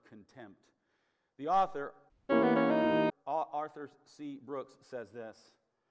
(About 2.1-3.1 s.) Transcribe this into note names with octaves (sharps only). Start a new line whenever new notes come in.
E3 A#3 C#4 E4 G4
B3
C#4
D#4
E3 A#3 E4 G4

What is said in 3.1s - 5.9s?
Arthur C. Brooks, says this